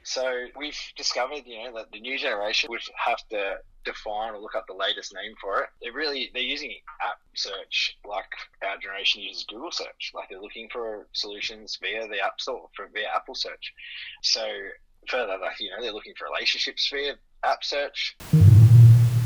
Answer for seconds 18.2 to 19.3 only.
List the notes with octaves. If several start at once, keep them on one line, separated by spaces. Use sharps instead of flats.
D#3
G2
A#2
A2
A#2